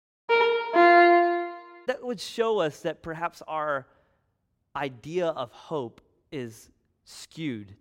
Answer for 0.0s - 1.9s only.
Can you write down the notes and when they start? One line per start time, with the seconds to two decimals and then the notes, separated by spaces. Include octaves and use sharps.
0.29 A#4
0.75 F4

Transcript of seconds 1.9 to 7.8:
that would show us that perhaps our idea of hope is skewed,